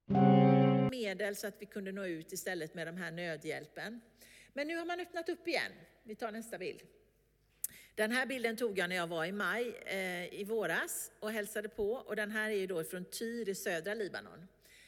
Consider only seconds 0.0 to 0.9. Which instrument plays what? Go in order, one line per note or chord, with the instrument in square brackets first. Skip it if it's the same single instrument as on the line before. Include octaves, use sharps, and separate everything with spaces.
[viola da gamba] C#3 C4 [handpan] G3 F#5